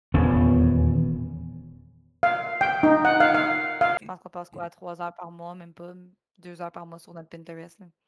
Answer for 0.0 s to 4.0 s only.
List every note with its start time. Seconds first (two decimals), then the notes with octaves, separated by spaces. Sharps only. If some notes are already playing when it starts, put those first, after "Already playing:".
0.14 D#1 E2 B3 C#4
2.23 F5
2.61 G5
2.83 D#4
3.05 F#5
3.20 F5
3.34 F5
3.81 F5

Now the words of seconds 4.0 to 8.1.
je pense qu'on passe quoi, 3 heures par mois, même pas, 2 heures par mois sur notre Pinterest, là.